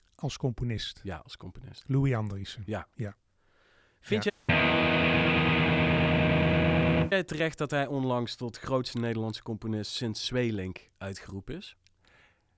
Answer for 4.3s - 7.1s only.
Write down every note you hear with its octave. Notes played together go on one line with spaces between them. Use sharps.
E2 D#3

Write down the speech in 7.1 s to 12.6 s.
jij het terecht dat hij onlangs tot grootste Nederlandse componist sinds Zweelink uitgeroepen is?